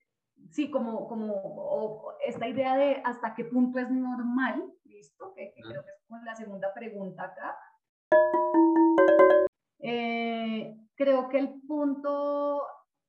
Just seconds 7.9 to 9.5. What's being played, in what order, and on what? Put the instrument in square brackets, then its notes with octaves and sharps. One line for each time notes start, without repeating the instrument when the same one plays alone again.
[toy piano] F4 D#5
F4
E4
E4
F#4 C#5
D5
F#4 C#5
D5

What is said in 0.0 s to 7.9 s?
sí, como, como esta idea de hasta qué punto es normal, ¿listo? Que, creo que es como la segunda pregunta acá.